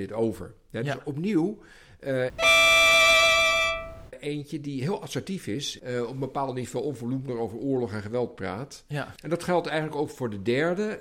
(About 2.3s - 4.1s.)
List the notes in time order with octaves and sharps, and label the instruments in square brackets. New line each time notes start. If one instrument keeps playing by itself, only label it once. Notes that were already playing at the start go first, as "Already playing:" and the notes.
[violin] E5 D6